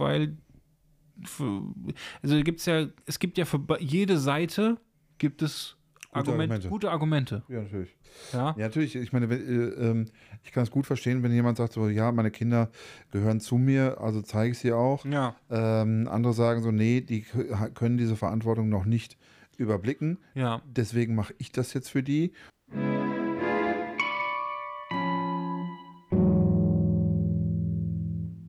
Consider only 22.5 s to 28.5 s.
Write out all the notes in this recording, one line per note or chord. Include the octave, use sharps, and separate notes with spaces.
C#3 G#3 B3 E4
A3 D4 E4 F4 G#4 B4
D5 B5 C#6
F3 C#4 B5
E2 G#2 F#3